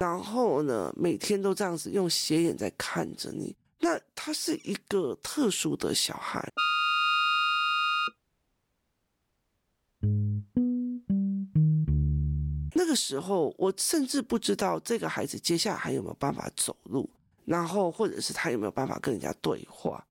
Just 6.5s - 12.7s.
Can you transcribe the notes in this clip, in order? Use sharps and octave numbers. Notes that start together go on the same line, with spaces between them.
D#6 F6
G#2
B3
G3
D#3
D2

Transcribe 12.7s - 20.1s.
那个时候，我甚至不知道这个孩子接下来还有没有办法走路，然后或者是他有没有办法跟人家对话。